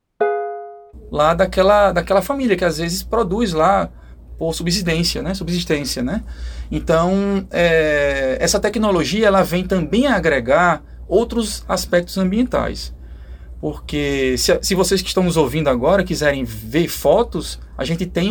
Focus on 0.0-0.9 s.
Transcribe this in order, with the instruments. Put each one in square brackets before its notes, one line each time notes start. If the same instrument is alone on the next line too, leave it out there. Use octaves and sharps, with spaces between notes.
[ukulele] G#4 B4 F5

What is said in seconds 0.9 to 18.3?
lá daquela, daquela família, que às vezes produz lá por subsistência, né? Subsistência, né? Então, é, essa tecnologia ela vem também a agregar outros aspectos ambientais. Porque se, se vocês que estão nos ouvindo agora quiserem ver fotos, a gente tem